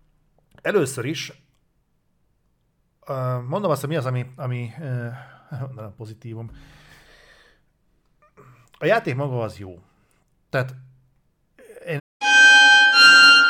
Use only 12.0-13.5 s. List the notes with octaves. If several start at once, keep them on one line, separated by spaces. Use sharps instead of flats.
G#5 G6
F6 G6